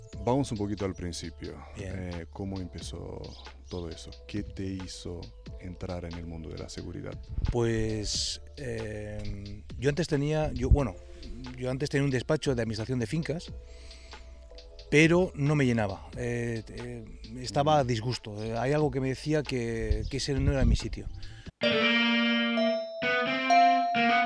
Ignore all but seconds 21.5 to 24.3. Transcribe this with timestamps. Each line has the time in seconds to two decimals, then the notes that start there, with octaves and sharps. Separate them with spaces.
21.63 A#3 D5
21.72 A3
21.81 A#3
22.57 E5
23.03 B3
23.27 C4
23.50 F5
23.96 A#3
24.09 B3